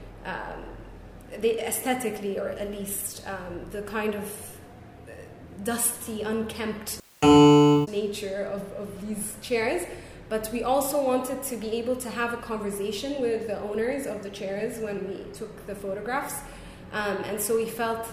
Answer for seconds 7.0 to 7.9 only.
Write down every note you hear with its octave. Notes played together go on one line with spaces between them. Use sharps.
D3